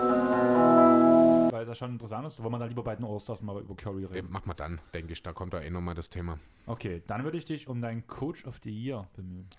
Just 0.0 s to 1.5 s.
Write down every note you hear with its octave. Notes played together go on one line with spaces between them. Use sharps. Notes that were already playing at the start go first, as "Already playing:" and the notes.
Already playing: B2 C4
G#3
B2
E3
E4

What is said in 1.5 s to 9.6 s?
Weil es ja schon interessant ist. Wollen wir da lieber bei den All-Stars mal über Curry reden? mach mal dann, denke ich, da kommt da eh nochmal das Thema. Okay, dann würde ich dich um deinen Coach of the Year bemühen.